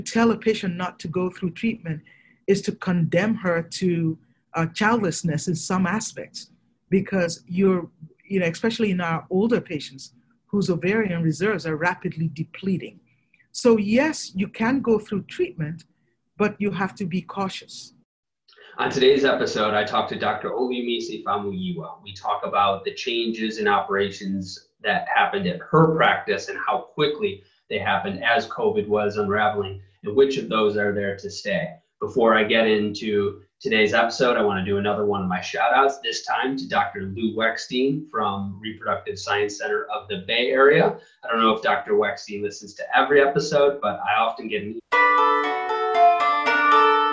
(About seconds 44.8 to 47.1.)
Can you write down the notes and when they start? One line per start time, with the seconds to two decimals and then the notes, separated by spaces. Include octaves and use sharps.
44.92 D4 B4
45.18 A4
45.44 F#4
45.69 A4
45.94 F4
46.20 D4
46.46 D4 A#4
46.72 A4